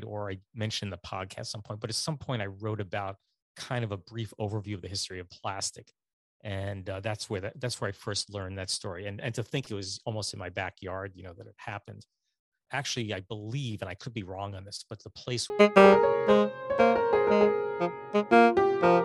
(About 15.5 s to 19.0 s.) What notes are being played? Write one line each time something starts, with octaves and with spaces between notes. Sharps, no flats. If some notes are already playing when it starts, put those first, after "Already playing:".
Already playing: G#4
G#3
G3 A#4
G#4
A#4
C#5
G#3 C5
C#5
A#3 C5
A#4
G#4
G#3 A#4
G#4
F3
G#3
A#3 F4
G4
F3 A#4